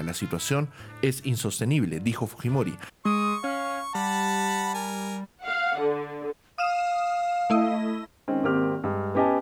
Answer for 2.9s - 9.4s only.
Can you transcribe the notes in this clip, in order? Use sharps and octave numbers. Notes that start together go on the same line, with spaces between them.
G#3 C#6 D#6
C#4 F5
G3 F#5 A5 B5
A#4 G#5
F5 F#5
D3
F5 D#6 F6 E7
A3 E4 D#5
D#3 G#3 C4 C#4
G#1 A#3 C4 G4 F6
G2 G#3
B3 C#4 G4 D#5 G#5 A5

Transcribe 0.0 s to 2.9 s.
La situación es insostenible, dijo Fujimori.